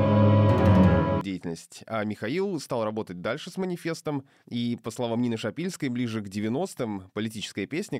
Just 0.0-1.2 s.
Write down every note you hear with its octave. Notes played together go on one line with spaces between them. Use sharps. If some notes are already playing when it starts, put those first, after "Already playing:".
Already playing: G#2 D3 G#3 C#4 E4
B2
A2
G#2
F#2
E2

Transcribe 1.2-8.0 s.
деятельность. А Михаил стал работать дальше с «Манифестом». И, по словам Нины Шапильской, ближе к 90-м политическая песня,